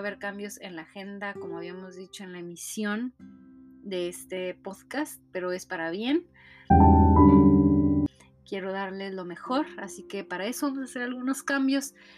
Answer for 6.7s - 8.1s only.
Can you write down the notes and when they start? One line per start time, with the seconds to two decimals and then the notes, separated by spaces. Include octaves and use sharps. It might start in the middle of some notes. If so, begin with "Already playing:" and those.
Already playing: E1 E2 C#3 G3 F#5 G5
6.80 A5
7.16 F#2 D3 G3 B5